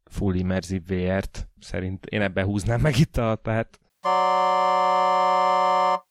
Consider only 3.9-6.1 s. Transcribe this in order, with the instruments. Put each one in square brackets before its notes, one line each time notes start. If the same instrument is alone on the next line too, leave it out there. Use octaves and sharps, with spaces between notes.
[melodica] F#3 D5 C6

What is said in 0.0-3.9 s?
Full immersive VR-t szerint én ebbe húznám meg itt a, tehát...